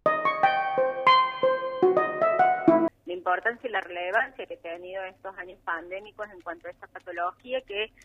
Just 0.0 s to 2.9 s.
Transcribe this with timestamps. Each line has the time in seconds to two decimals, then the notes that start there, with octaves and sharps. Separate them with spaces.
0.06 D#5
0.25 C#6
0.43 G5
0.78 C5
1.07 C6
1.43 C5
1.83 F#4
1.97 D#5
2.22 E5
2.39 F#5
2.68 E4